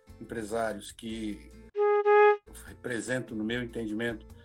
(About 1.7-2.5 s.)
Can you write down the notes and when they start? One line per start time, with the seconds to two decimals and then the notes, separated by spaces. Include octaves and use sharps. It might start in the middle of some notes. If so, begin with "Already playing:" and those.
1.76 G#4
2.04 G#4